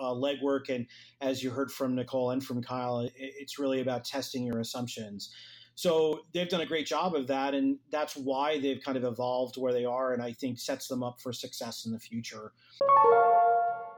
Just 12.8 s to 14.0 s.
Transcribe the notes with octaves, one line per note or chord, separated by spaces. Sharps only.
C#5
C#6
A5
A#4
F5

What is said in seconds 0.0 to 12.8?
uh, legwork. And as you heard from Nicole and from Kyle, it, it's really about testing your assumptions. So they've done a great job of that. And that's why they've kind of evolved where they are. And I think sets them up for success in the future